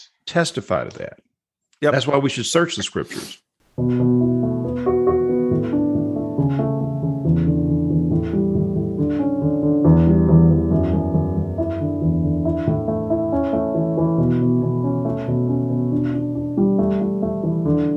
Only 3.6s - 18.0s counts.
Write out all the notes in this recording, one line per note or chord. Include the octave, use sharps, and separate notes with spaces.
B2
B2
E4
A3
B3
F#4
F#4
B3
A2
D4
A2
A3
C#3
A3
A3
C#3
E2
D3
D3
E2
A2
G3
A2
A2
D3
C#4
D3
D3
E2
G3
E2
E2
F#2
F#2
F#2
F#2
E4
D3
E2
D3
E4
A2
A3
E4
C#4
A3
E3
E3
B2
B2
B2
C#4
A3
B2
C#4
B2
D4
D4
D4
G3
A3
A3
A3
E3
D3